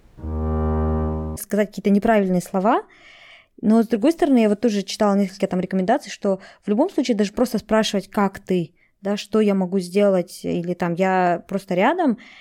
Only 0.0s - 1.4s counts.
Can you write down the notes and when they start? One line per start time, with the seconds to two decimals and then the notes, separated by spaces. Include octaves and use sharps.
0.21 D#2